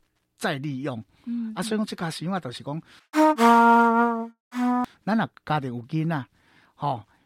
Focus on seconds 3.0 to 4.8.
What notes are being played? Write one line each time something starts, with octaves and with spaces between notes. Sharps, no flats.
D#4
A#3
B3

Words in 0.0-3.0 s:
再利用，嗯，啊，所以讲这个箱啊，就是讲，